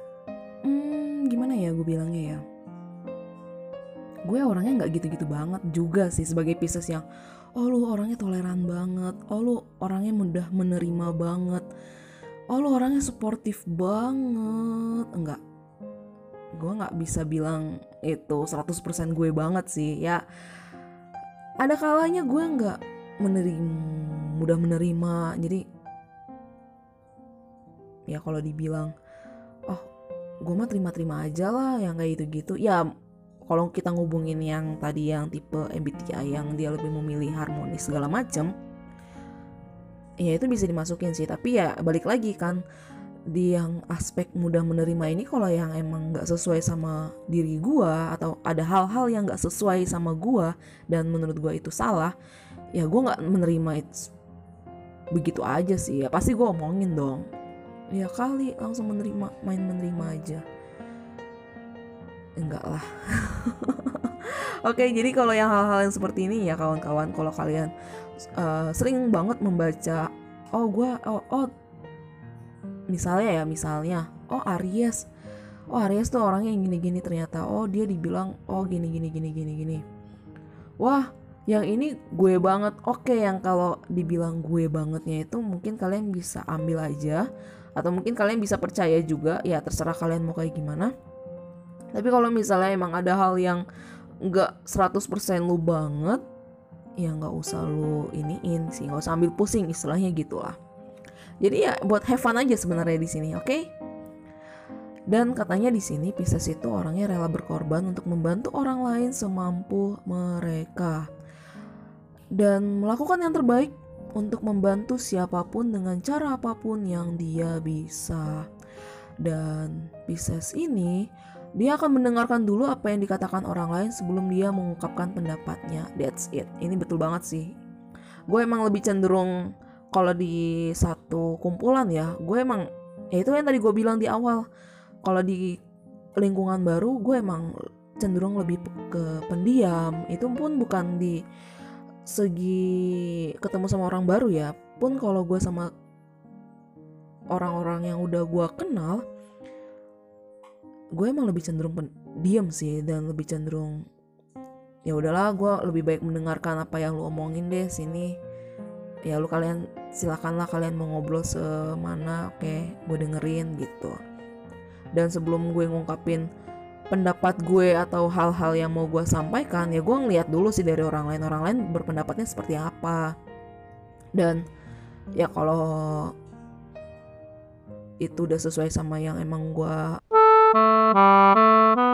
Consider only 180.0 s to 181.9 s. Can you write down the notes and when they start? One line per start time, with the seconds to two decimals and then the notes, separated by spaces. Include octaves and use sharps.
180.13 A4
180.54 A3
180.94 G3
181.35 A3
181.76 B3